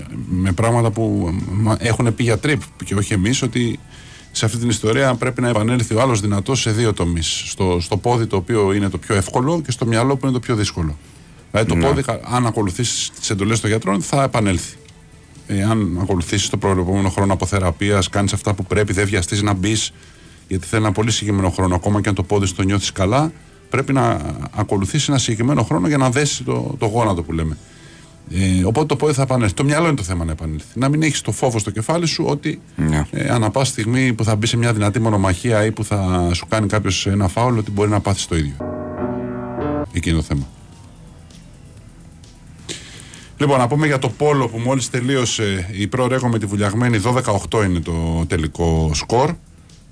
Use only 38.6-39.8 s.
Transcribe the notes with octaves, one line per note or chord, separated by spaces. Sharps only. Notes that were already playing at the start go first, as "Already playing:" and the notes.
Already playing: F#1 E2 D3 F#4
C2 B2
E1 D3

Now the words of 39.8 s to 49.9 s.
Εκεί είναι το θέμα. Λοιπόν, να πούμε για το Πόλο που μόλις τελείωσε η Προρέγο με τη βουλιαγμένη 12-8 είναι το τελικό σκορ.